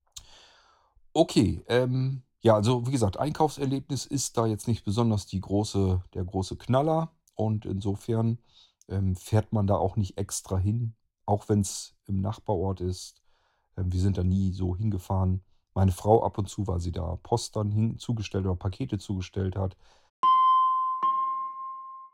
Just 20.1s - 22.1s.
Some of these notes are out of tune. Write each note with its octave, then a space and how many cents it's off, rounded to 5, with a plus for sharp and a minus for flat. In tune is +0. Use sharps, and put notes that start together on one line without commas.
C6 -15
C6 +20